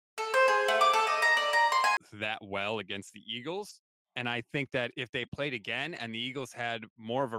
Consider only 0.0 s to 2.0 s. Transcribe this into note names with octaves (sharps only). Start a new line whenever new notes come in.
A4
C5
G#4
A3
D6
A4
D#5
A#5
D5
A#5
C6
G#5